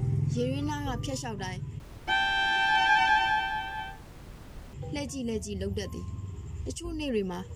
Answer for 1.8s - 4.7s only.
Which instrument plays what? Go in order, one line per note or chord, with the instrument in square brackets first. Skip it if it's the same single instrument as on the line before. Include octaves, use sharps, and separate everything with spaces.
[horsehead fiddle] G5 A5